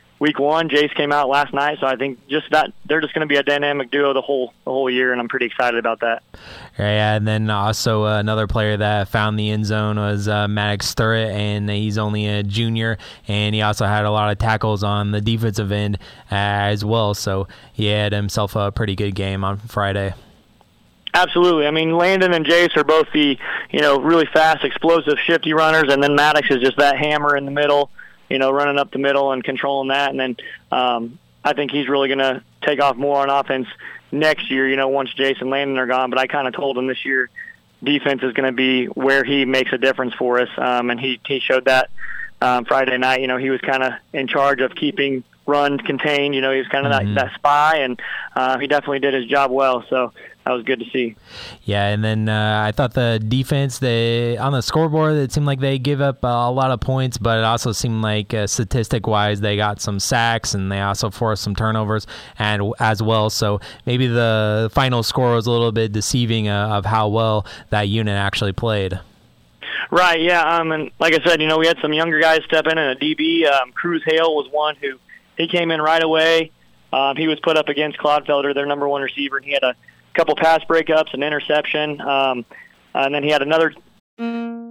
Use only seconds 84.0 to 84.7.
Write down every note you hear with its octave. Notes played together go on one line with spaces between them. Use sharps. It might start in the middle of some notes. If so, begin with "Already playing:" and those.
A#3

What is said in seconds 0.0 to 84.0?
week one. Jace came out last night, so I think just that they're just going to be a dynamic duo the whole the whole year, and I'm pretty excited about that. Yeah, and then also uh, another player that found the end zone was uh, Maddox Sturrett, and he's only a junior, and he also had a lot of tackles on the defensive end as well. So he had himself a pretty good game on Friday. Absolutely. I mean, Landon and Jace are both the you know really fast, explosive, shifty runners, and then Maddox is just that hammer in the middle you know, running up the middle and controlling that. And then um, I think he's really going to take off more on offense next year, you know, once Jason Landon are gone. But I kind of told him this year defense is going to be where he makes a difference for us. Um, and he, he showed that um, Friday night. You know, he was kind of in charge of keeping run contained. You know, he was kind of mm-hmm. that, that spy, and uh, he definitely did his job well. So that was good to see. Yeah, and then uh, I thought the defense, they on the scoreboard, it seemed like they give up uh, a lot of points, but it also seemed like uh, statistic wise, they got some sacks and they also forced some turnovers and as well. So maybe the final score was a little bit deceiving uh, of how well that unit actually played. Right. Yeah. Um. And like I said, you know, we had some younger guys step in, and a DB, um, Cruz Hale was one who he came in right away. Um, he was put up against Clodfelder, their number one receiver, and he had a couple pass breakups, an interception, um, and then he had another